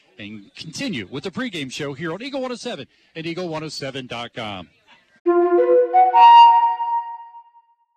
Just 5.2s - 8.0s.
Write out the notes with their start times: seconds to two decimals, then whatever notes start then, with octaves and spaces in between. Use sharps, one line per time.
5.26 F4
5.42 F4
5.58 B4
5.94 F#5
6.14 A#5